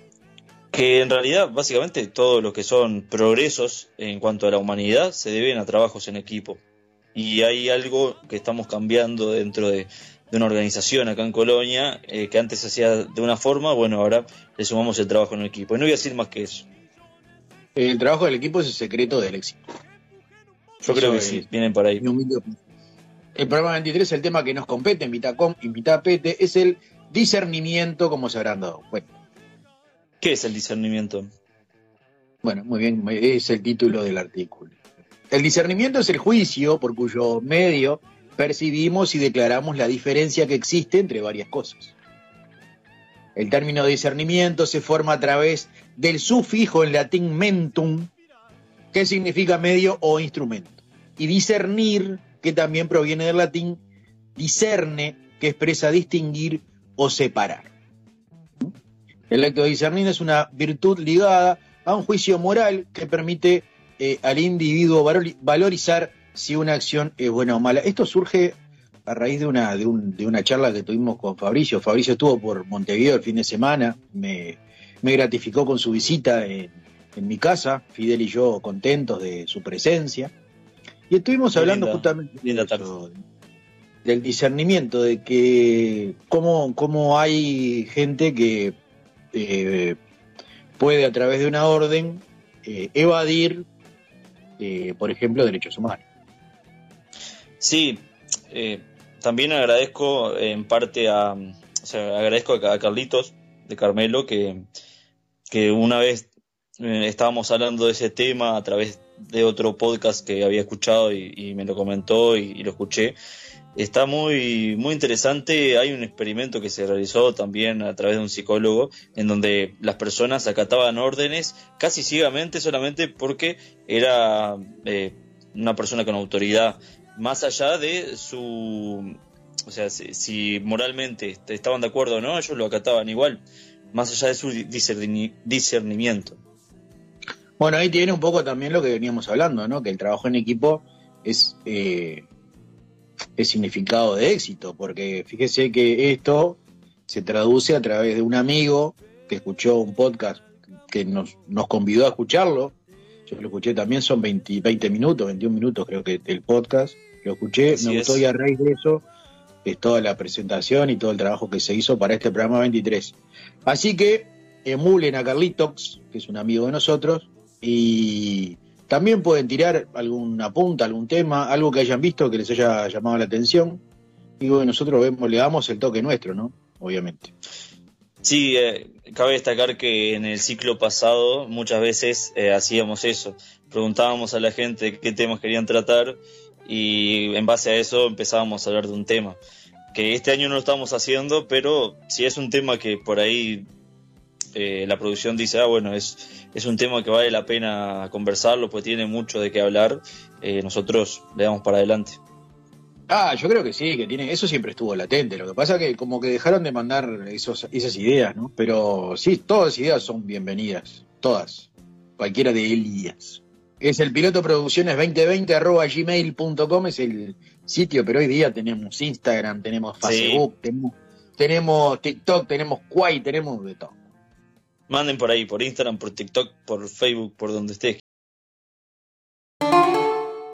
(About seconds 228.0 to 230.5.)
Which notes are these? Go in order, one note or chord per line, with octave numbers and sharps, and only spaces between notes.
D4
F4
F#4
A4